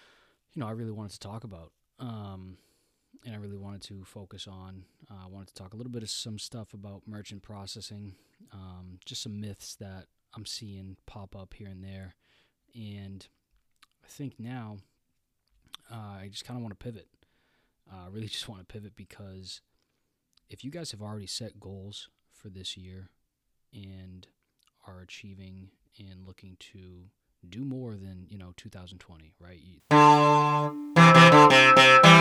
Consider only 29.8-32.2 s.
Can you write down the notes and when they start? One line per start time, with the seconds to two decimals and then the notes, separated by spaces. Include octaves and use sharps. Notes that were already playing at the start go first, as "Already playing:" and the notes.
29.91 D3
30.96 C3 E3
31.14 C3 E3
31.32 D3
31.50 C3
31.77 C3
32.03 E3 G3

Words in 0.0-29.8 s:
you know, I really wanted to talk about. Um, and I really wanted to focus on. Uh, I wanted to talk a little bit of some stuff about merchant processing, um, just some myths that I'm seeing pop up here and there. And I think now uh, I just kind of want to pivot. Uh, I really just want to pivot because if you guys have already set goals for this year and are achieving and looking to do more than you know 2020 right?